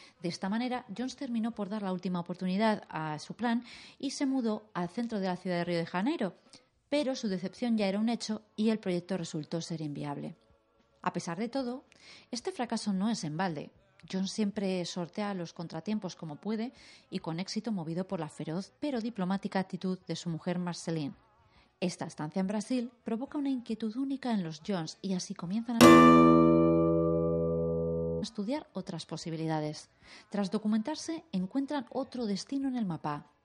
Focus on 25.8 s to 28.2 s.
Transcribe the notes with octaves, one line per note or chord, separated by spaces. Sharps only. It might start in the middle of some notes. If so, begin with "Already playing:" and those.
E2 D5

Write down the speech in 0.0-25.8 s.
De esta manera, Jones terminó por dar la última oportunidad a su plan y se mudó al centro de la ciudad de Río de Janeiro, pero su decepción ya era un hecho y el proyecto resultó ser inviable. A pesar de todo, este fracaso no es en balde. John siempre sortea los contratiempos como puede y con éxito movido por la feroz pero diplomática actitud de su mujer Marceline. Esta estancia en Brasil provoca una inquietud única en los Jones y así comienzan a